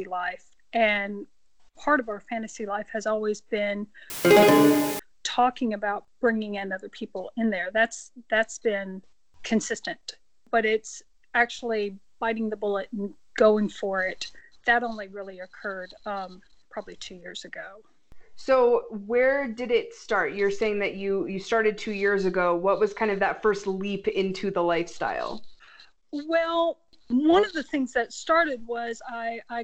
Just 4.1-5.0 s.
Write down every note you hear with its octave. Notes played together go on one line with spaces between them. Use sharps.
F3
G#4
G#3
G#4
D3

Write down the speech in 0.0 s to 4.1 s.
life and part of our fantasy life has always been